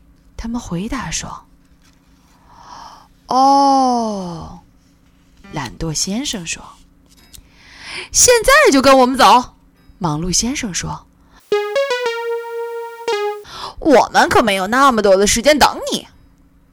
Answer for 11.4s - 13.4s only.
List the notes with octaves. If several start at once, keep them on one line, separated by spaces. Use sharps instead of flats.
G#4
C#5
B4
A#4
A#4
G#4